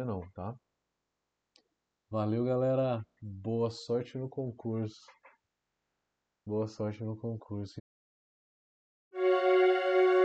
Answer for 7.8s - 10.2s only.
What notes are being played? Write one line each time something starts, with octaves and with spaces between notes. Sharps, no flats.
F#4 C#5 F5 F#5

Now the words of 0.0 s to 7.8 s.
não, tá? Valeu, galera. Boa sorte no concurso. Boa sorte no concurso.